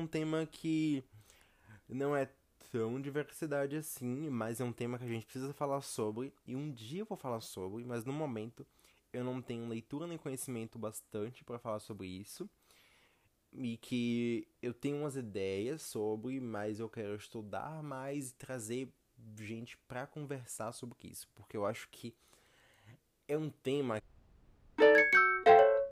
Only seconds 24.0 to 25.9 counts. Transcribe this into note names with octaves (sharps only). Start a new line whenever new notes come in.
D#4 A4 D5
G#6 C#7
F#4 E6 G6 C#7
A4 C5 E5 F5 G5
C#5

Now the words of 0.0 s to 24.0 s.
tema que não é tão diversidade assim, mas é um tema que a gente precisa falar sobre. E um dia eu vou falar sobre, mas no momento eu não tenho leitura nem conhecimento bastante para falar sobre isso. E que eu tenho umas ideias sobre, mas eu quero estudar mais e trazer gente para conversar sobre isso, porque eu acho que é um tema